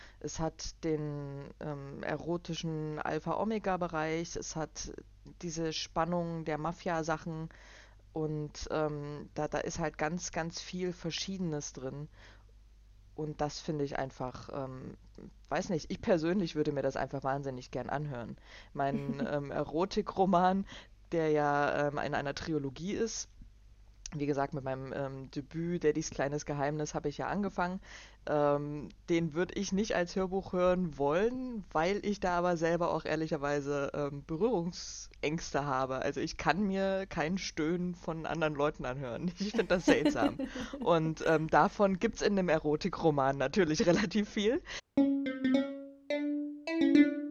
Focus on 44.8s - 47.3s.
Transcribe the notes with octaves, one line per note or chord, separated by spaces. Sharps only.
C#4
C4
C4
C#4
D4
E4
C#4
D4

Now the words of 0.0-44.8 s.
Es hat den ähm, erotischen Alpha-Omega-Bereich, es hat diese Spannung der Mafia-Sachen und ähm, da, da ist halt ganz, ganz viel Verschiedenes drin. Und das finde ich einfach, ähm, weiß nicht, ich persönlich würde mir das einfach wahnsinnig gern anhören. Mein ähm, Erotikroman, der ja ähm, in einer Trilogie ist, wie gesagt, mit meinem ähm, Debüt Daddys kleines Geheimnis habe ich ja angefangen. Ähm, den würde ich nicht als Hörbuch hören wollen, weil ich da aber selber auch ehrlicherweise ähm, Berührungsängste habe. Also ich kann mir kein Stöhnen von anderen Leuten anhören. Ich finde das seltsam. Und ähm, davon gibt es in dem Erotikroman natürlich relativ viel.